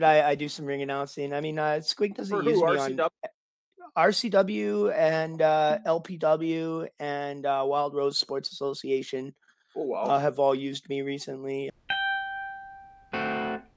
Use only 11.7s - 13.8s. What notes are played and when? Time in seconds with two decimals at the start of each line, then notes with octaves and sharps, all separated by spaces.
11.90 G5
13.13 A3 C4 F#4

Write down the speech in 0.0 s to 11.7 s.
I, I do some ring announcing. I mean, uh, Squig doesn't For use who, me RCW? on RCW and uh, mm-hmm. LPW and uh, Wild Rose Sports Association oh, wow. uh, have all used me recently.